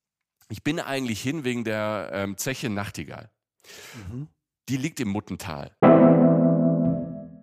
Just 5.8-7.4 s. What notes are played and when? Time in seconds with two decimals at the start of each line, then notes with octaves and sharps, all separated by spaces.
5.82 E3 G#3 B3 C4 D5 E5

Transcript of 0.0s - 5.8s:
Ich bin eigentlich hin wegen der ähm, Zeche Nachtigall. Mhm. Die liegt im Muttental.